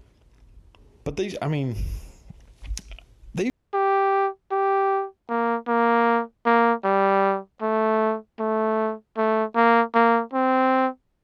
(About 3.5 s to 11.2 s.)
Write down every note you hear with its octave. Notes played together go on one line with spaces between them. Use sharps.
G4
G4
A#3
A#3
A#3
G3
A3
A3
A3
A#3
A#3
C4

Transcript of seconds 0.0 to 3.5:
But they I mean they